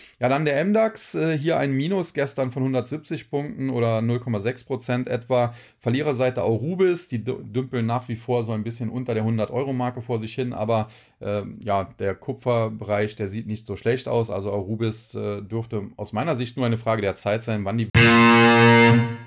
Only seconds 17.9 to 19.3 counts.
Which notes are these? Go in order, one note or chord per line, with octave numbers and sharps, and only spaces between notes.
A#2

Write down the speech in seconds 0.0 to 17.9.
Ja, dann der MDAX, äh, hier ein Minus gestern von 170 Punkten oder 0,6 Prozent etwa. Verliererseite Aurubis, die dümpeln nach wie vor so ein bisschen unter der 100-Euro-Marke vor sich hin, aber äh, ja, der Kupferbereich, der sieht nicht so schlecht aus. Also Aurubis äh, dürfte aus meiner Sicht nur eine Frage der Zeit sein, wann die